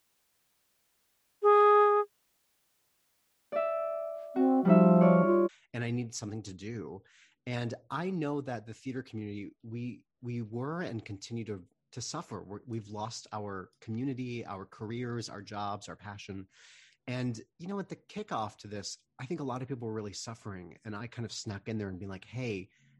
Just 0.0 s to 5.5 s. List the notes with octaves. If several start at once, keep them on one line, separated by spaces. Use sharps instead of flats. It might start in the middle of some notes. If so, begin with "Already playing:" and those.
G#4
D5 E5
C4 F#4
F3 G3 D#4 E5
C#5 D5 F6
F4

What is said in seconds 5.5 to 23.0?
and I needed something to do. And I know that the theater community, we we were and continue to to suffer. We're, we've lost our community, our careers, our jobs, our passion. And, you know, at the kickoff to this, I think a lot of people were really suffering. And I kind of snuck in there and be like, hey,